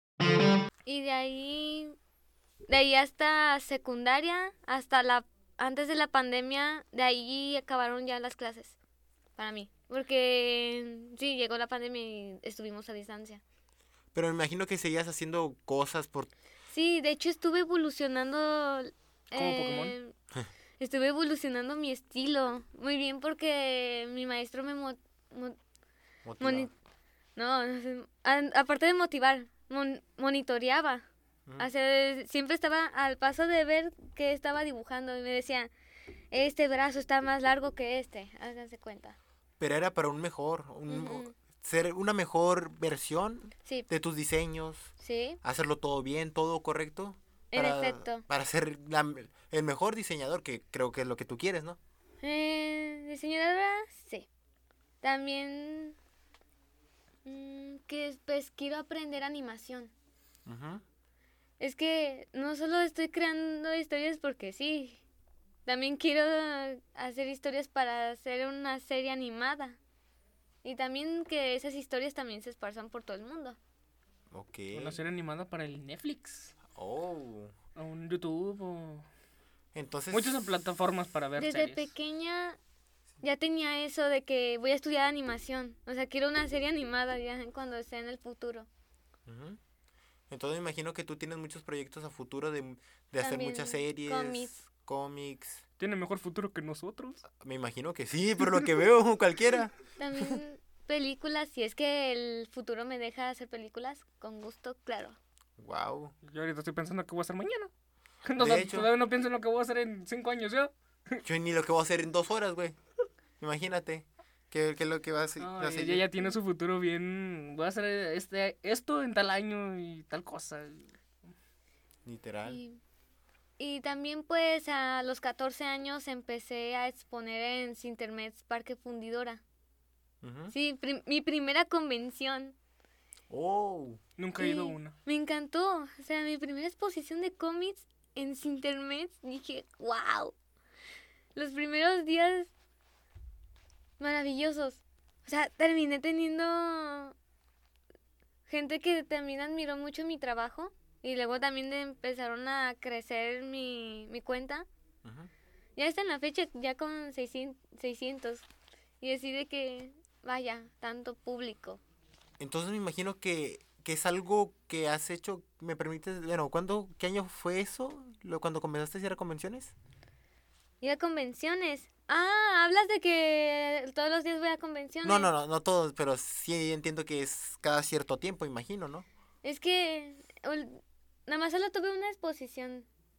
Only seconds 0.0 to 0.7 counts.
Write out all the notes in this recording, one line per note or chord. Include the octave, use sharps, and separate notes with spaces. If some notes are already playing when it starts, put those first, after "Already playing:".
D3 F3
G3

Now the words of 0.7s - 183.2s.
Y de ahí de ahí hasta secundaria, hasta la antes de la pandemia, de ahí acabaron ya las clases para mí, porque sí llegó la pandemia y estuvimos a distancia. Pero me imagino que seguías haciendo cosas por... Sí, de hecho estuve evolucionando. ¿Como eh, estuve evolucionando mi estilo muy bien porque mi maestro me mo- mo- motivado. moni- no, no sé, a- aparte de motivar, mon- monitoreaba. O sea, siempre estaba al paso de ver que estaba dibujando y me decía, este brazo está más largo que este, háganse cuenta. Pero era para un mejor, un- ser una mejor versión Sí, de tus diseños, sí, hacerlo todo bien, todo correcto. En para- efecto. Para ser la- el mejor diseñador, que creo que es lo que tú quieres, ¿no? Eh, diseñadora, sí. También mm, que pues quiero aprender animación. Es que no solo estoy creando historias porque sí. También quiero hacer historias para hacer una serie animada. Y también que esas historias también se esparzan por todo el mundo. Ok. Una serie animada para el Netflix. Oh. O un YouTube o... Entonces... Muchas plataformas para ver Desde series. pequeña ya tenía eso de que voy a estudiar animación. O sea, quiero una serie animada ya cuando esté en el futuro. Entonces me imagino que tú tienes muchos proyectos a futuro de, de hacer muchas series, cómics. Cómics. Tiene mejor futuro que nosotros. Me imagino que sí, por lo que veo, cualquiera. También películas, si es que el futuro me deja hacer películas, con gusto, claro. Wow. Yo ahorita estoy pensando qué voy a hacer mañana. No, De hecho. Todavía no pienso en lo que voy a hacer en cinco años ya. Yo ni lo que voy a hacer en dos horas, güey. Imagínate. ¿Qué, qué es lo que va a hacer? No, ella ya tiene su futuro bien. Voy a hacer este, esto en tal año y tal cosa. Literal. Y, y también pues a los 14 años empecé a exponer en Sintermets Parque Fundidora. Sí, prim- mi primera convención. Oh. Nunca he ido a una. Me encantó. O sea, mi primera exposición de cómics en Sintermets. Dije, wow. Los primeros días maravillosos. O sea, terminé teniendo gente que también admiró mucho mi trabajo. Y luego también empezaron a crecer mi, mi cuenta. Ya está en la fecha, ya con 600. 600. Y así de que, vaya, tanto público. Entonces me imagino que, que es algo que has hecho, me permites, bueno, ¿cuándo, qué año fue eso? Lo, cuando comenzaste a ir a convenciones. Ir a convenciones. Ah, hablas de que todos los días voy a convenciones. No, no, no, no todos, pero sí entiendo que es cada cierto tiempo, imagino, ¿no? Es que nada más solo tuve una exposición.